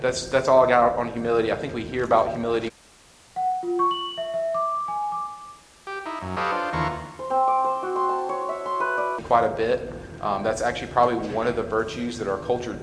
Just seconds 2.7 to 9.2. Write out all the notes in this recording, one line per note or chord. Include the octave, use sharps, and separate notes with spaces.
F#5
F4
C#6
F#7
E5
E5
D6
G#5
D6
G4
D#4 E4
F#2
G4 A4 B4 C#5 D#5 F5
D4 F4 C5
D#2 D3 E3 F4 A#5 C#6
C5
C4
D6
C5
F#4
C6
A5
C#5
E5
C6
B4
D5